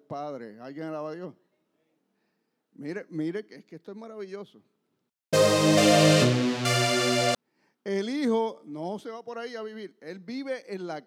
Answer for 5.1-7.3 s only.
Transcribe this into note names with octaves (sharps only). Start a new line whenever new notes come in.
G#2 D#3 C5 D#5
D5 F5
B2
D5 F5